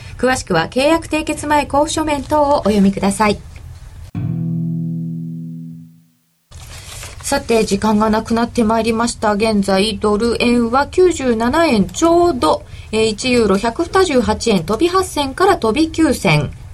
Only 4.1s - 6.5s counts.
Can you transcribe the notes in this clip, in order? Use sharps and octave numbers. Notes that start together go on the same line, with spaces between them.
B2 E3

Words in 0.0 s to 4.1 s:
詳しくは、契約締結前交付書面等をお読みください。